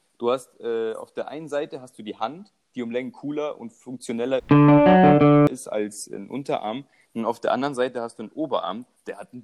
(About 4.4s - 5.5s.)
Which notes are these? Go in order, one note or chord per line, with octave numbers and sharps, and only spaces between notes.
D3
D4
F#3
D3
D3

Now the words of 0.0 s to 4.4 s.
Du hast, äh, auf der einen Seite hast du die Hand, die um Längen cooler und funktioneller